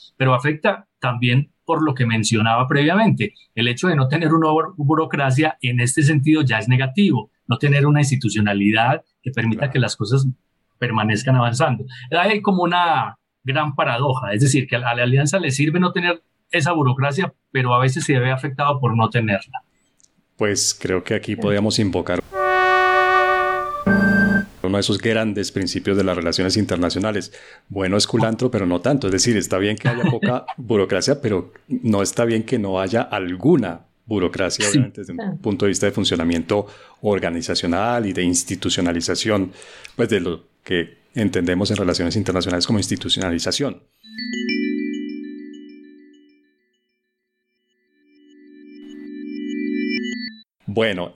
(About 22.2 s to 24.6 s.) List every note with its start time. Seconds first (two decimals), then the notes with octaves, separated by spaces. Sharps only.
22.34 F#4 D5 D6
23.87 A1 A2 G3 G6